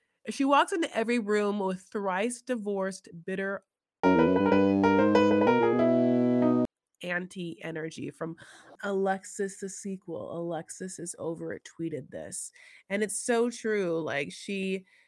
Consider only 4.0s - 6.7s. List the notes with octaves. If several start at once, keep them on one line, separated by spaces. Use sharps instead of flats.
F#2 A#4
E2 B4
F#2
G2 B4
A#4
G2 B4
A#4
G#2 C5
B4
B4
B4
B2 A#4
A#2 G#4
B2
E4
D#4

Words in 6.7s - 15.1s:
anti energy from Alexis the sequel. Alexis is over it tweeted this. And it's so true. Like she